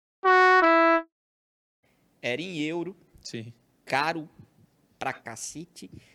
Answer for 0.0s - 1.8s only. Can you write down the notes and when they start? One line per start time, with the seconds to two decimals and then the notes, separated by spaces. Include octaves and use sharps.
0.24 F#4
0.62 E4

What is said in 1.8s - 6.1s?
era em euro, Sim. caro pra cacete.